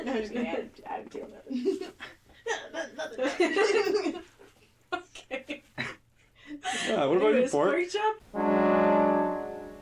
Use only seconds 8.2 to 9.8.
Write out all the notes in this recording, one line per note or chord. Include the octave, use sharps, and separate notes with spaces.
F#3 G#3 C#4 D4